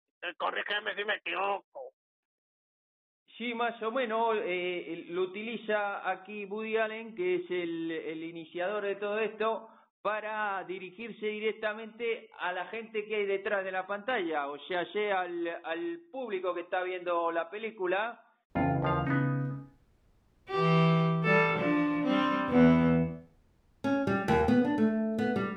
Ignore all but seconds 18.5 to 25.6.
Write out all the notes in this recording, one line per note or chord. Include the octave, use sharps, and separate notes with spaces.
B1 F2 C#3 E3 E4 F4
D#2 F3 F5
C#3 B3 D#4
E3 G4
G3 A4
F3 D4
G3 C4
E2 E3 B3
C#4
G3
D#2
B3
D4
A3
B3
G3